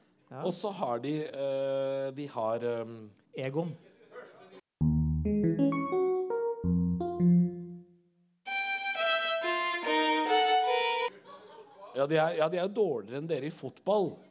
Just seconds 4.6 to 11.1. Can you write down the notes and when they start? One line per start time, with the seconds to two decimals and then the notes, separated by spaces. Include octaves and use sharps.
4.81 D#2
5.25 G#3
5.44 E3
5.59 C#4
5.72 C#6
5.92 F#4
6.30 A#4
6.64 F2
7.00 F4
7.20 F3
8.48 G5
8.97 E5 G6
9.43 F4
9.84 D#4 A#4
10.27 A4 F#5
10.65 A#4 B4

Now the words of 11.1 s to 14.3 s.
ja, de er, ja, de er dårligere enn dere i fotball.